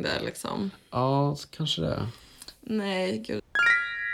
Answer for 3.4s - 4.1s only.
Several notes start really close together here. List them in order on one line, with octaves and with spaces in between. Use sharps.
G#6 F6 D7 A#6 B6